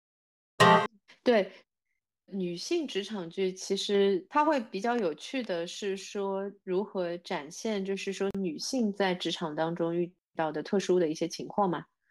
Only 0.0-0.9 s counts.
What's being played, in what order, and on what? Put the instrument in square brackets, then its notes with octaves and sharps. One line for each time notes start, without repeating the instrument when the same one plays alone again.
[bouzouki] F3 G#3 [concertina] A3 G4 D#5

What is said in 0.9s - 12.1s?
对。女性职场剧其实它会比较有趣的是说如何展现，就是说女性在职场当中遇到的特殊的一些情况嘛。